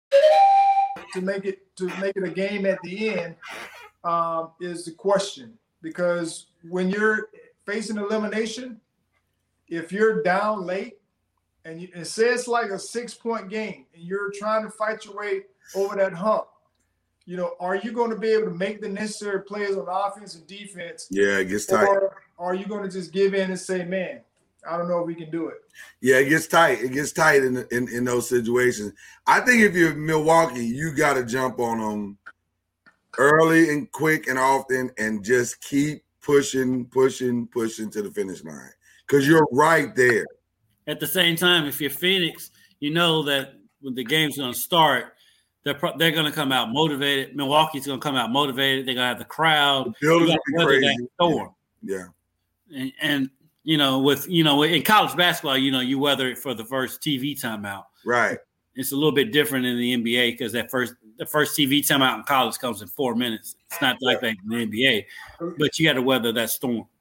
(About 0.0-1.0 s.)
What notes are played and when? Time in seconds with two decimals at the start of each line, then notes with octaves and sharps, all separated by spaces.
0.12 C#5
0.22 D#5
0.31 G5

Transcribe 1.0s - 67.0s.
to, to make it to make it a game at the end um, is the question. Because when you're facing elimination, if you're down late and you, it says like a six point game and you're trying to fight your way over that hump, you know, are you going to be able to make the necessary plays on offense and defense? Yeah, it gets tight. Or are you going to just give in and say, man, I don't know if we can do it? Yeah, it gets tight. It gets tight in, in in those situations. I think if you're Milwaukee, you got to jump on them early and quick and often, and just keep pushing, pushing, pushing to the finish line because you're right there. At the same time, if you're Phoenix, you know that when the game's going to start, they're pro- they're going to come out motivated. Milwaukee's going to come out motivated. They're going to have the crowd. The building's gonna gotta be weather crazy. storm. Yeah, And, and you know, with you know, in college basketball, you know, you weather it for the first TV timeout. right. It's a little bit different in the NBA because that first the first TV timeout in college comes in four minutes. It's not like that in the NBA, but you got to weather that storm.